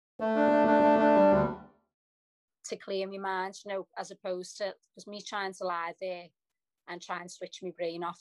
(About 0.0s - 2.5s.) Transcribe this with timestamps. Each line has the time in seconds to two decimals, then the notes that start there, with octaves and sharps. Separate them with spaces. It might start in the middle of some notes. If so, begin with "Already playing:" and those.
0.20 A3
0.36 D4
0.51 A3
0.68 D4
0.83 A3
0.99 D4
1.15 G3
1.31 D2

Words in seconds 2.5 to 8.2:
to clear my mind, you know, as opposed to because me trying to lie there and try and switch my brain off.